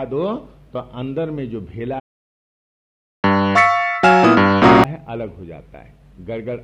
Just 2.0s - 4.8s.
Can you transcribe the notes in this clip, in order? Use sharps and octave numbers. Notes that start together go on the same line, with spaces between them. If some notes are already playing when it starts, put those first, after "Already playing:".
G2
F5 C#6 E6 A6 B6 C#7
F#3 F5 G#5 F6 E7
A#2 B3 E4 D#6
G2
C2 A#2 C#4 F#4 A#5 D#6